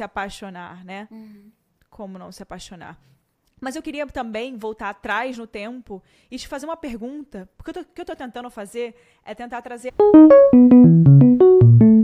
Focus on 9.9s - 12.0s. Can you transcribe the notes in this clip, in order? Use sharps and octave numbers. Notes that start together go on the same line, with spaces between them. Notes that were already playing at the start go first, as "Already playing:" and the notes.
G#4
D#4
C#5
B3
B3
E3
C#3
B3
F#4
A#2
A3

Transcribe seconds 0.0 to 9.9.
apaixonar, né? Uhum. Como não se apaixonar. Mas eu queria também voltar atrás no tempo e te fazer uma pergunta, porque o que eu estou tentando fazer é tentar trazer